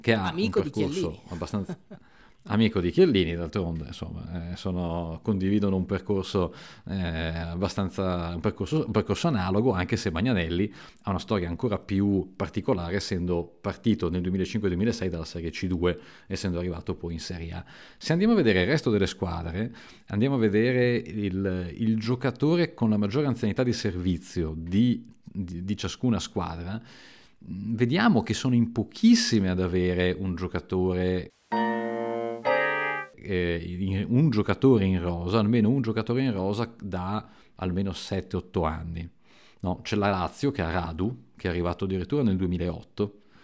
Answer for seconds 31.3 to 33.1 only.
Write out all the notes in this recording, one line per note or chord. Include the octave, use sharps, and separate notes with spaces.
A#2 A3 D4 A#5
D3 C4 G4 G#4 C5 D5 A#5